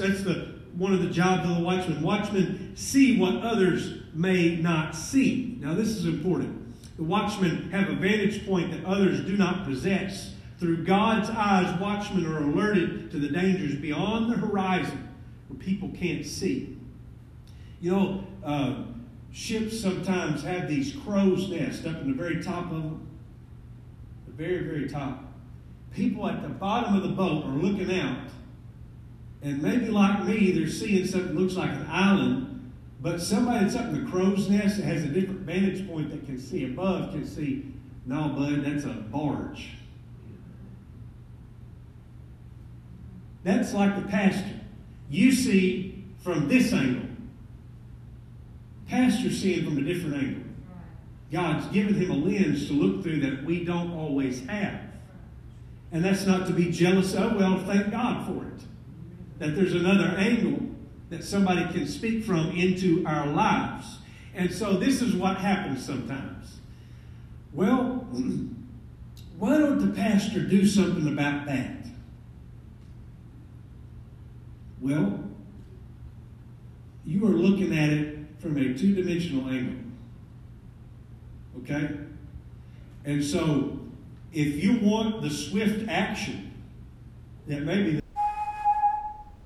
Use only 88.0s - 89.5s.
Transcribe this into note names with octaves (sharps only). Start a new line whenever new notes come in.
G#5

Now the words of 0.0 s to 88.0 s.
that's the one of the jobs of the watchman. Watchmen see what others may not see. Now this is important. The watchmen have a vantage point that others do not possess. Through God's eyes, watchmen are alerted to the dangers beyond the horizon where people can't see. You know, uh, ships sometimes have these crow's nests up in the very top of them the very, very top. People at the bottom of the boat are looking out, and maybe like me, they're seeing something that looks like an island, but somebody that's up in the crow's nest that has a different vantage point that can see above can see, no, bud, that's a barge. That's like the pastor. You see from this angle. Pastor seeing from a different angle. God's given him a lens to look through that we don't always have. And that's not to be jealous of. Well, thank God for it. That there's another angle that somebody can speak from into our lives. And so this is what happens sometimes. Well, why don't the pastor do something about that? Well, you are looking at it from a two dimensional angle. Okay? And so, if you want the swift action that maybe